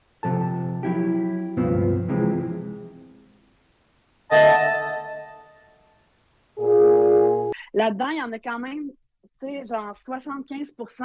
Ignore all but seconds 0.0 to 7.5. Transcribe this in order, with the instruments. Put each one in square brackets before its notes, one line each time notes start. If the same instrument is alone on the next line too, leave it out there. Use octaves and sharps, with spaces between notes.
[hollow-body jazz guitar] C3 F3 A4 A5
F#3 E4 G4
C#2 G2 B2 F3 B3 C4
C3 E3 F3 G#3 C4
[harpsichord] D3 A3 A4 [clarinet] D#5 [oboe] A5
[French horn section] A#2 G#4